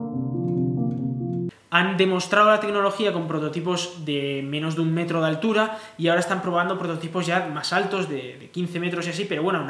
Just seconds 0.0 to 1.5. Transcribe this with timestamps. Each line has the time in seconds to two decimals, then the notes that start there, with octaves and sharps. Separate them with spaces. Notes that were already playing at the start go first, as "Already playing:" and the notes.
Already playing: D3 A#3
0.13 C3
0.34 F3
0.56 C3
0.77 A#3
0.98 C3
1.20 F3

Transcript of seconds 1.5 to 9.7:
han demostrado la tecnología con prototipos de menos de un metro de altura y ahora están probando prototipos ya más altos, de, de 15 metros y así, pero bueno, aún